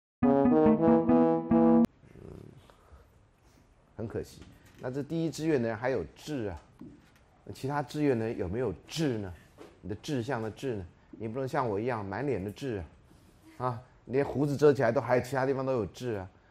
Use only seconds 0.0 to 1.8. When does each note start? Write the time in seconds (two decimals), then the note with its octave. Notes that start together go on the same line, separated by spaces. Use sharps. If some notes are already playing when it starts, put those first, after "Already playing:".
0.23 C#3 B3
0.45 B3
0.51 D#3
0.66 A3
0.80 E3
0.88 A#3
1.08 E3 B3
1.51 E3 A#3